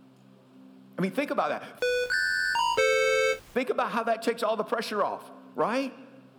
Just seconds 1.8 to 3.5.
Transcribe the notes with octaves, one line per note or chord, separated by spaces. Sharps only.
B4
F#6 G6 A6
A#5 B5
A4 C5 C#7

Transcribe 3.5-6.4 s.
Think about how that takes all the pressure off, right?